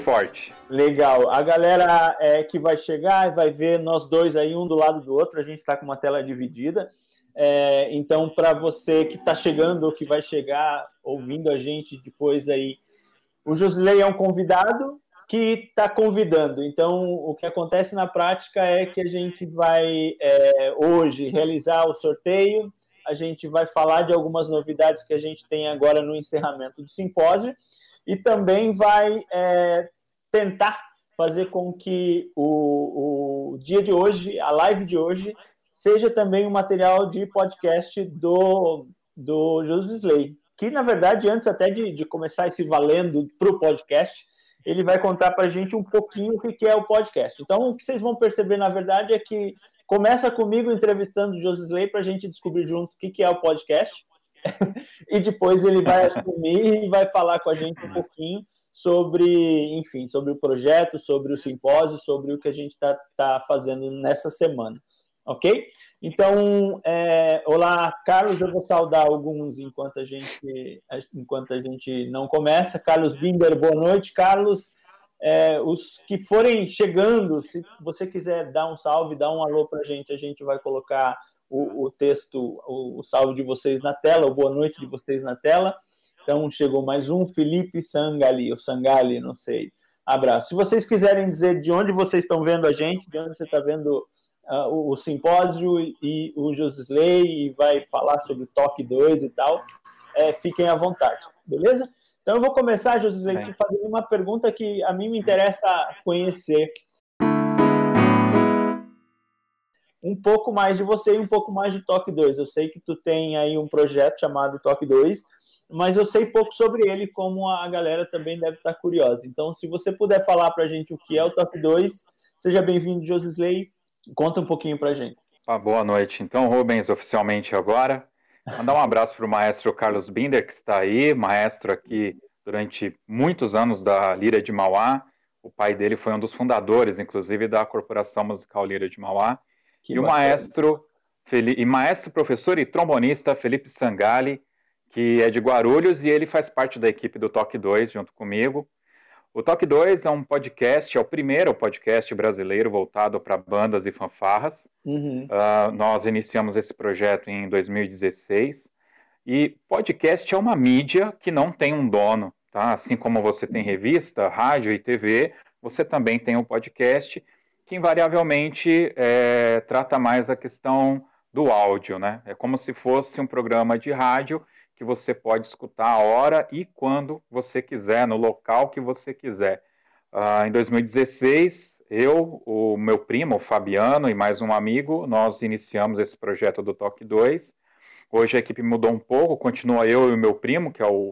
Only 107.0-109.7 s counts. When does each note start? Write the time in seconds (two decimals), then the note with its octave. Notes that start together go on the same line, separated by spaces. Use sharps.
107.20 D3 A3 E4
107.58 D3 G#3 B3 E4
107.95 A2 F#3 B3 D4
108.33 G#3 B3 E4